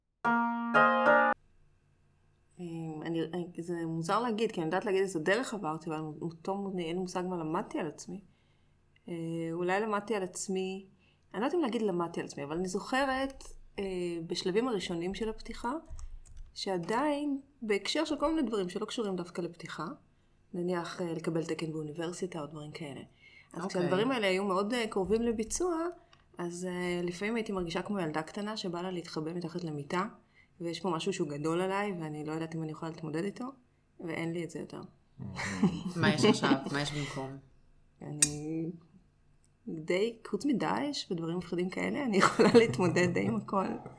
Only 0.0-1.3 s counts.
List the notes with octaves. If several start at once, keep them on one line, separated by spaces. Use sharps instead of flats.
A#3
C5 D#5 F5 G#5
D4 A#4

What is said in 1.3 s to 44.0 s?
אה, אני, זה מוזר להגיד, כי אני יודעת להגיד איזה דרך עברתי, אבל אותו אין לי מושג מה למדתי על עצמי. אה, אולי למדתי על עצמי, אני לא יודעת אם להגיד למדתי על עצמי, אבל אני זוכרת אה, בשלבים הראשונים של הפתיחה, שעדיין, בהקשר של כל מיני דברים שלא קשורים דווקא לפתיחה, נניח אה, לקבל תקן באוניברסיטה או דברים כאלה, אז אוקיי. כשהדברים האלה היו מאוד אה, קרובים לביצוע, אז אה, לפעמים הייתי מרגישה כמו ילדה קטנה שבא לה להתחבא מתחת למיטה, ויש פה משהו שהוא גדול עליי, ואני לא יודעת אם אני יכולה להתמודד איתו, ואין לי את זה יותר. מה יש עכשיו? מה יש במקום? אני די, חוץ מדאעש ודברים מפחידים כאלה, אני יכולה להתמודד די עם הכל.